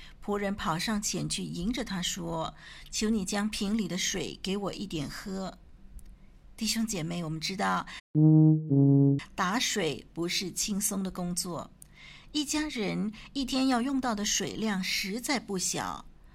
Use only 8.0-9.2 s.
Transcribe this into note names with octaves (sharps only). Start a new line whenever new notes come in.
D#3
C#3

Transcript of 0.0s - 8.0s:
仆人跑上前去，迎着他说：“求你将瓶里的水给我一点喝。”弟兄姐妹，我们知道